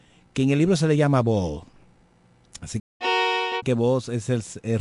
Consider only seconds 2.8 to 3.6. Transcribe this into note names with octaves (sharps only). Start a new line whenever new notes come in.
F#4 A#4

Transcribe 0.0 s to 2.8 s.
que en el libro se le llama Boaz. Así